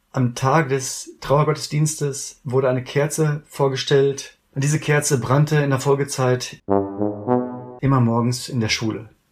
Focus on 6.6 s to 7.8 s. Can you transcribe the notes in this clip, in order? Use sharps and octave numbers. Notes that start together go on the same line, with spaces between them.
G2
G#2
B2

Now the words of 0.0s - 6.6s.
Am Tag des Trauergottesdienstes wurde eine Kerze vorgestellt und diese Kerze brannte in der Folgezeit